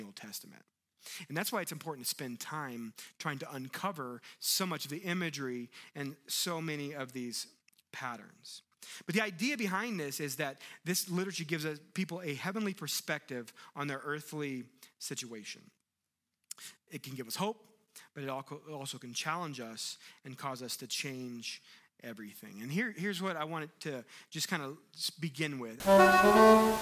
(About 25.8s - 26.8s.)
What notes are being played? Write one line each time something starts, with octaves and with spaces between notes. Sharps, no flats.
G3
F#4
F#4
G#3
A3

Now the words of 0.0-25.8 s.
the Old Testament. And that's why it's important to spend time trying to uncover so much of the imagery and so many of these patterns. But the idea behind this is that this literature gives us people a heavenly perspective on their earthly situation. It can give us hope, but it also can challenge us and cause us to change everything. And here, here's what I wanted to just kind of begin with.